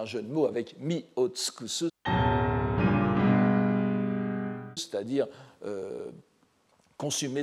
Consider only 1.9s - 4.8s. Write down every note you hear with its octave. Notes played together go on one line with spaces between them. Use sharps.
D1 F#2 B2 A5 A#6 G7
F#1 G2 A#2 D#7
G2 B2 G3 G#3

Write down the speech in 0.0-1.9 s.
un, jeu de avec mi-otsukusu,